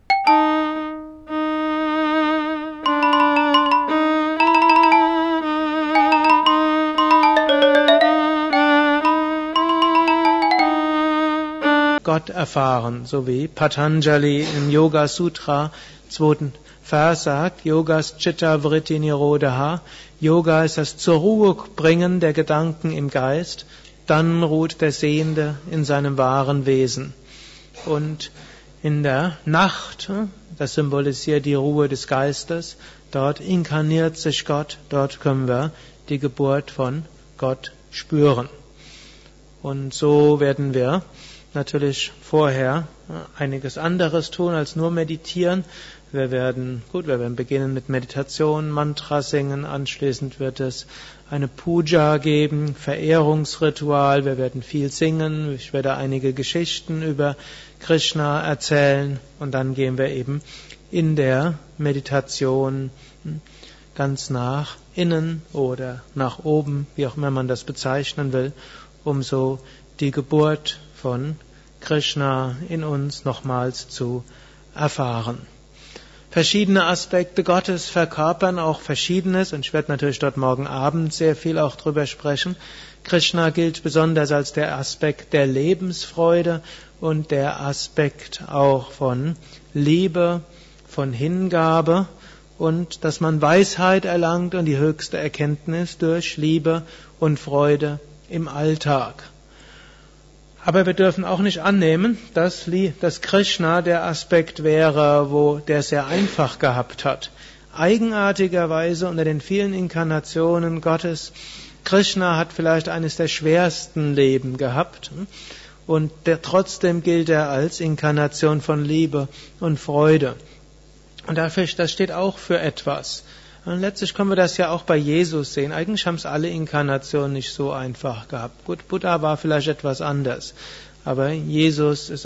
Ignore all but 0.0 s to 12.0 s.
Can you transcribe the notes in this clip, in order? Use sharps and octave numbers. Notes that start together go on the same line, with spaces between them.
G5
D#4 A5
D#4
D4 C6
B5
C6
B5
A#5
C6
C6
B5
D#4
E4 A#5
B5
A#5
B5
A#5
B5
A#5
A5
D#4
G#5
A#5
A#5
B5
D#4 C6
D#4 C6
B5
A5
D#5
D4 C#5
C#5
D5
E5
D#4 F5
D4 G5
D#4 B5
E4 C6
C6
C6
B5
A#5
A5
G#5
F#5
D#4 G5
D4